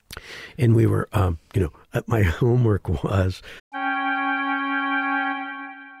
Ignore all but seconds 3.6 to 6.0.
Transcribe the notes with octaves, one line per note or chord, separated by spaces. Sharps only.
C#4 G5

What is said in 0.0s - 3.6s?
And we were, um, you know, uh, my homework was